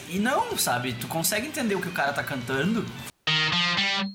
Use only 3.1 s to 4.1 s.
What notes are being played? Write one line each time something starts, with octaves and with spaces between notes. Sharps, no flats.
D#3
F3
G3